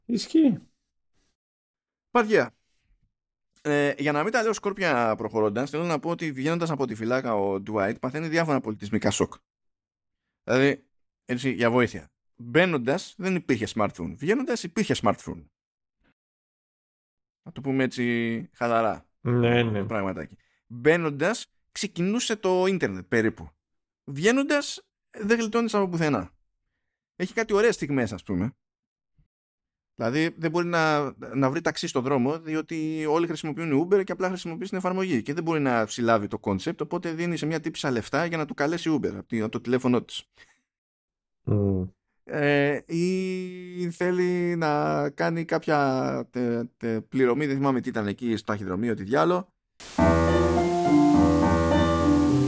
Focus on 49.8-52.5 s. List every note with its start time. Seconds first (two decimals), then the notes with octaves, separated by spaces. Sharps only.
49.98 E2 E5
50.27 F3 D5
50.57 F3 F5
50.85 D3 F5
51.14 E2
51.42 E2
51.71 E2 D5
52.00 D3
52.29 C3